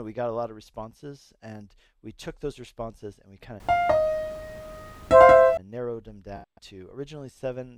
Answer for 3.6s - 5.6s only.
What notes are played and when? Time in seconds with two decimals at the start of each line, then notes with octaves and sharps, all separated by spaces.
3.69 F5
3.89 D#5
5.11 C5 E5
5.21 F5
5.29 E5